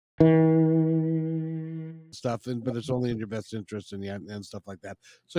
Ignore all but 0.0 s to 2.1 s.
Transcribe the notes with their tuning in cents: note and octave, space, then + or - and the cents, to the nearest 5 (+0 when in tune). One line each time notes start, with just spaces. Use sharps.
E3 -45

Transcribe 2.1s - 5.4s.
stuff and but it's only in your best interest and and stuff like that so